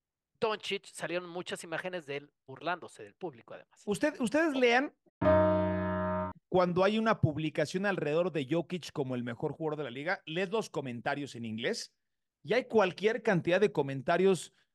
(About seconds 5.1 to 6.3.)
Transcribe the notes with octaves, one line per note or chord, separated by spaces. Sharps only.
F#2 D#4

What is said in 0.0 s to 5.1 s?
Doncic salieron muchas imágenes de él burlándose del público además. Usted, ustedes lean